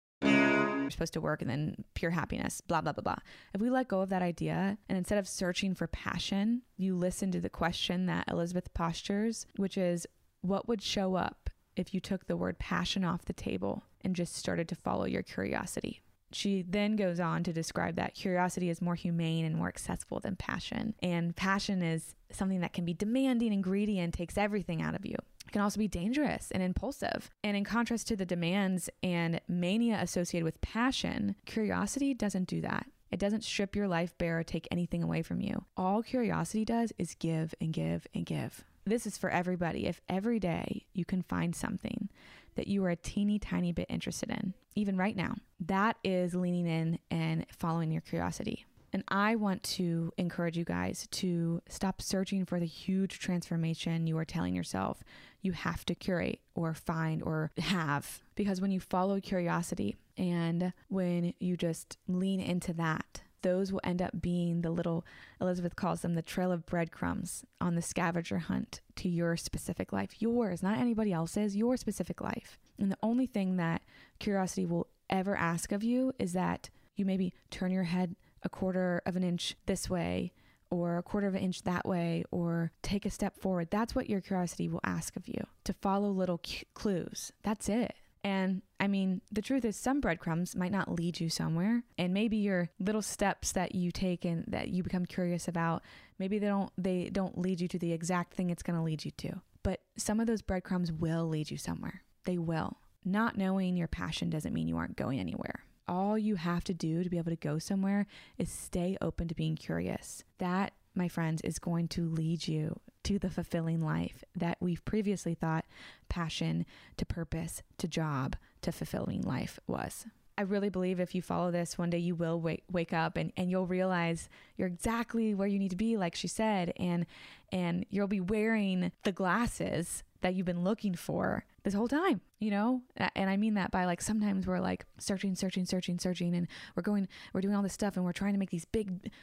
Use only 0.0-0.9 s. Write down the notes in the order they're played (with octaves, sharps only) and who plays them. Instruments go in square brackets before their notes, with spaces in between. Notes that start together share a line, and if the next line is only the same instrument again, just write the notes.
[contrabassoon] C#2 [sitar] C3 G#3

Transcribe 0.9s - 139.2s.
supposed to work and then pure happiness, blah, blah, blah, blah. If we let go of that idea and instead of searching for passion, you listen to the question that Elizabeth postures, which is what would show up if you took the word passion off the table and just started to follow your curiosity? She then goes on to describe that curiosity is more humane and more accessible than passion. And passion is something that can be demanding and greedy and takes everything out of you It can also be dangerous and impulsive. And in contrast to the demands and mania associated with passion, curiosity doesn't do that. It doesn't strip your life bare or take anything away from you. All curiosity does is give and give and give. This is for everybody. If every day you can find something that you are a teeny tiny bit interested in, even right now, that is leaning in and following your curiosity. And I want to encourage you guys to stop searching for the huge transformation you are telling yourself you have to curate or find or have. Because when you follow curiosity and when you just lean into that, those will end up being the little, Elizabeth calls them the trail of breadcrumbs on the scavenger hunt to your specific life. Yours, not anybody else's, your specific life. And the only thing that curiosity will ever ask of you is that you maybe turn your head a quarter of an inch this way or a quarter of an inch that way or take a step forward. That's what your curiosity will ask of you to follow little clues. That's it. And I mean, the truth is, some breadcrumbs might not lead you somewhere, and maybe your little steps that you take and that you become curious about, maybe they don't they don't lead you to the exact thing it's going to lead you to. But some of those breadcrumbs will lead you somewhere. They will. Not knowing your passion doesn't mean you aren't going anywhere. All you have to do to be able to go somewhere is stay open to being curious. That, my friends, is going to lead you to the fulfilling life that we've previously thought passion to purpose to job to fulfilling life was. I really believe if you follow this, one day you will wake, wake up and, and you'll realize you're exactly where you need to be, like she said, and and you'll be wearing the glasses that you've been looking for this whole time, you know? And I mean that by like sometimes we're like searching, searching, searching, searching, and we're going, we're doing all this stuff and we're trying to make these big,